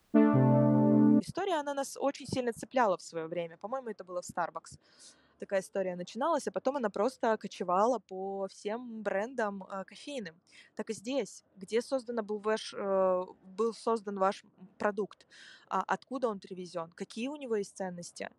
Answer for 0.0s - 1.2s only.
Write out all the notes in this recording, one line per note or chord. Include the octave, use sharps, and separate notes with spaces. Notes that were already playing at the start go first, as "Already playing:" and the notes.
A3 D4
C3
A3
C3
C3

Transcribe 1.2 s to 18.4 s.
история, она нас очень сильно цепляла в свое время. По-моему, это было в Starbucks такая история начиналась, а потом она просто кочевала по всем брендам э, кофейным. Так и здесь, где создан был ваш, э, был создан ваш продукт, а откуда он привезен, какие у него есть ценности.